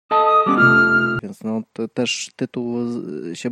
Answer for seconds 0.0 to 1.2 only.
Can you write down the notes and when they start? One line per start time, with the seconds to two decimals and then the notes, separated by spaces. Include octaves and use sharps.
0.11 A4 D#5 A5 D#6
0.26 D#6
0.46 G3 B3 C#4 D6
0.57 C3 A3 F4 F6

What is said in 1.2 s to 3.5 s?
więc no, też tytuł się